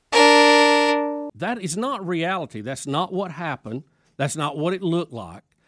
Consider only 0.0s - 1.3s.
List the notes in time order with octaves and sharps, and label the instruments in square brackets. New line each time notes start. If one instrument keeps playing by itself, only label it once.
[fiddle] D4 A#4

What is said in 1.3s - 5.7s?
That is not reality. That's not what happened. That's not what it looked like.